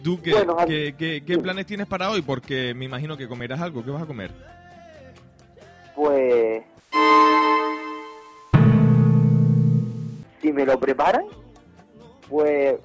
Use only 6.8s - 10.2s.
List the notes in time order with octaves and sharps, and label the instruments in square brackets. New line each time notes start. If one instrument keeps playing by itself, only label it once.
[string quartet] D#4 A4 C6
[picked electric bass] B2 D#3 G#3 A3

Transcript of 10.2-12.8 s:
si me lo preparan, pues